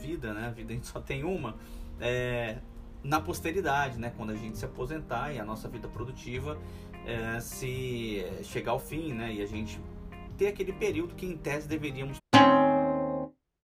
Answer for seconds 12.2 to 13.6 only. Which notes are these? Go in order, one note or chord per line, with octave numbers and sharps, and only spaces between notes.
D#2 C4 C#4